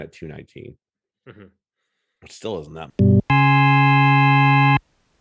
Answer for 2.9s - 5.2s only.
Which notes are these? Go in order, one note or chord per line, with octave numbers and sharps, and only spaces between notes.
G2 B2 G3
C#3 G#5 C6 E6